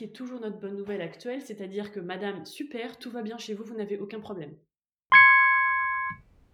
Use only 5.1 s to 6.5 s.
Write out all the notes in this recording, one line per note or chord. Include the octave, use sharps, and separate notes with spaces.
C6 G#6 C#7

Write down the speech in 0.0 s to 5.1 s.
est toujours notre bonne nouvelle actuelle, c'est-à-dire que Madame, super, tout va bien chez vous, vous n'avez aucun problème.